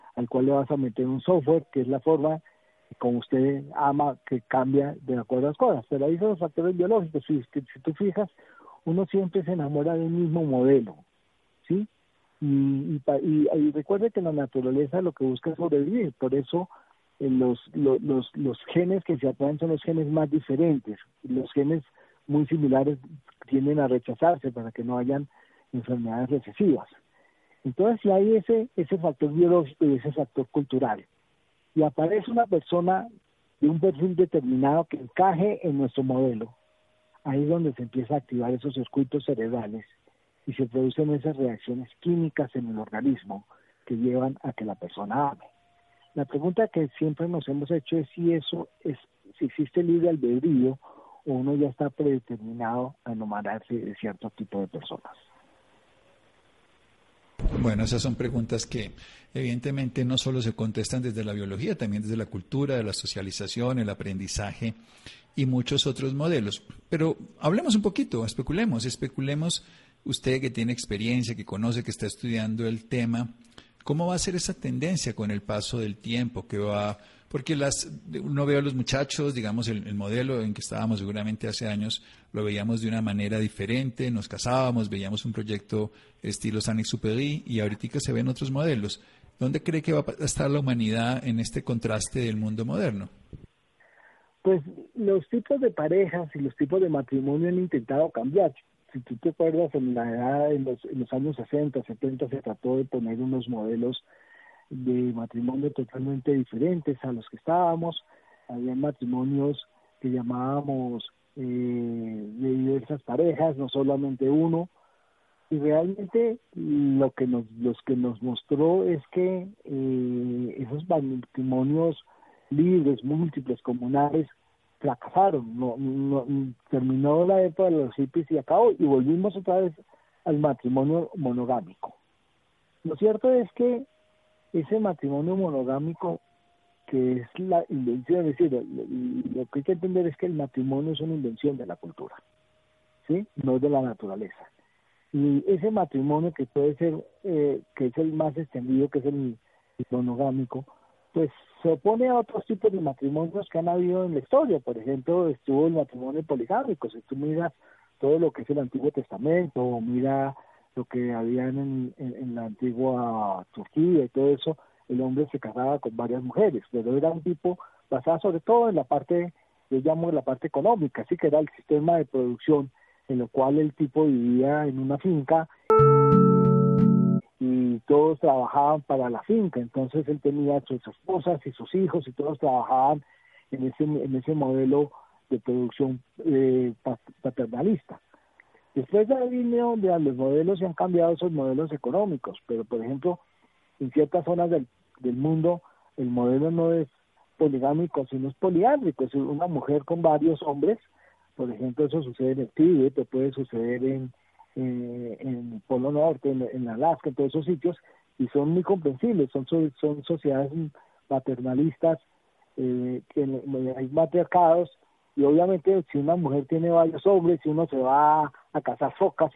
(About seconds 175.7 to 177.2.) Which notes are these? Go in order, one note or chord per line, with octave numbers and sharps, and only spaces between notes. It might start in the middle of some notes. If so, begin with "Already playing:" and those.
Already playing: A4
C#3
F#3 A3
C#3
F#3 A3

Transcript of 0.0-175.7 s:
al cual le vas a meter un software, que es la forma como usted ama que cambia de acuerdo a las cosas. Pero ahí son los factores biológicos. Si, si tú fijas, uno siempre se enamora del mismo modelo, ¿sí? Y, y, recuerde que la naturaleza lo que busca es sobrevivir, por eso eh, los, los, los, los genes que se atraen son los genes más diferentes. Los genes muy similares tienden a rechazarse para que no hayan enfermedades recesivas. Entonces, si hay ese, ese factor biológico y ese factor cultural, y aparece una persona de un perfil determinado que encaje en nuestro modelo, ahí es donde se empieza a activar esos circuitos cerebrales y se producen esas reacciones químicas en el organismo que llevan a que la persona ame. La pregunta que siempre nos hemos hecho es si eso es, si existe libre albedrío uno ya está predeterminado a enamorarse de cierto tipo de personas. Bueno, esas son preguntas que evidentemente no solo se contestan desde la biología, también desde la cultura, de la socialización, el aprendizaje y muchos otros modelos. Pero hablemos un poquito, especulemos, especulemos usted que tiene experiencia, que conoce, que está estudiando el tema, ¿cómo va a ser esa tendencia con el paso del tiempo que va porque las, uno ve a los muchachos, digamos, el, modelo en que estábamos seguramente hace años, lo veíamos de una manera diferente, nos casábamos, veíamos un proyecto estilo San Superi y ahorita se ven otros modelos. ¿Dónde cree que va a estar la humanidad en este contraste del mundo moderno? Pues los tipos de parejas y los tipos de matrimonio han intentado cambiar. Si tú te acuerdas, en la edad, en los, en los años 60, 70, se trató de poner unos modelos de matrimonio totalmente diferentes a los que estábamos. Había matrimonios que llamábamos eh, de diversas parejas, no solamente uno. Y realmente lo que nos, los que nos mostró es que eh, esos matrimonios libres, múltiples, comunales, fracasaron. No, no, terminó la época de los hippies y acabó y volvimos otra vez al matrimonio monogámico. Lo cierto es que ese matrimonio monogámico que es la invención, es decir, lo, que hay que entender es que el matrimonio es una invención de la cultura, ¿sí? No de la naturaleza. Y ese matrimonio que puede ser, eh, que es el más extendido, que es el monogámico, pues se opone a otros tipos de matrimonios que han habido en la historia. Por ejemplo, estuvo el matrimonio poligámico. Si tú miras todo lo que es el Antiguo Testamento, o mira lo que había en, en, la antigua Turquía y todo eso, el hombre se casaba con varias mujeres, pero era un tipo basado sobre todo en la parte, yo llamo la parte económica, así que era el sistema de producción en lo cual el tipo vivía en una finca